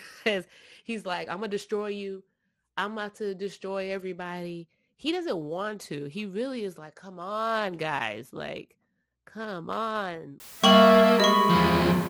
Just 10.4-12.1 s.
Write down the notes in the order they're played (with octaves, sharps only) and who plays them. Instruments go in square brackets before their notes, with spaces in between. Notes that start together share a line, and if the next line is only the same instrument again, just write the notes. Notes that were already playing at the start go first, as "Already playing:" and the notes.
[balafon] G3 G5 D6 [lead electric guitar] A#3 [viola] E5 A5 [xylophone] C#6 F#7
[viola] G#3 B5 [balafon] G4 [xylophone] D#5 C#6
[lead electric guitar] E2 F3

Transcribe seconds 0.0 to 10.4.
as he's like, I'm gonna destroy you, I'm about to destroy everybody. He doesn't want to. He really is like, come on, guys. Like, come on.